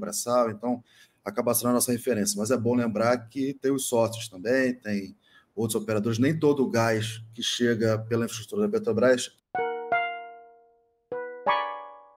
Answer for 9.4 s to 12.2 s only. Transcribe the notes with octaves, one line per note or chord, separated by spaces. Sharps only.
A#4 F#5
F5
B4
D5 G#5 A#5 B5 C#6 D6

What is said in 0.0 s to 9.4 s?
pré-sal, então acaba sendo a nossa referência. Mas é bom lembrar que tem os sócios também, tem outros operadores, nem todo o gás que chega pela infraestrutura da Petrobras